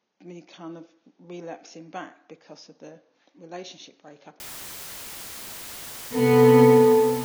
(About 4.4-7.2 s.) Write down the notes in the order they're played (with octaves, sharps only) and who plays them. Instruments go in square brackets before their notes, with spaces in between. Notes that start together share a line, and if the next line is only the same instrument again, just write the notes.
[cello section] C3 B3 [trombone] A4